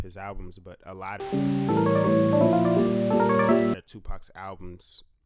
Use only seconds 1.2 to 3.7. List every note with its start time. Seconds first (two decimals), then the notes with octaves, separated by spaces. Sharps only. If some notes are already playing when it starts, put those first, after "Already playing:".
Already playing: G4
1.32 C#3 G3
1.68 A2 E3 G3 A4
1.77 A#4
1.86 C#5
1.95 D5
2.04 A2 E3 G3 C#5
2.33 D4
2.41 A#2 F3 E4
2.53 F4
2.65 D5
2.76 A#2 G3
3.10 A#2 G3 A4
3.20 A#4
3.29 C#5
3.39 D5
3.49 A#2 G3 E5